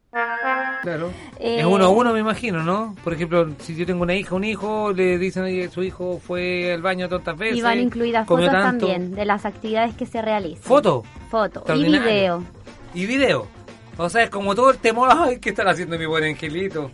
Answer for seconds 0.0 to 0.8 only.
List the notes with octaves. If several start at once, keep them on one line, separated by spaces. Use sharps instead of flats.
A#3 A6
G#6
G6
G#6
C4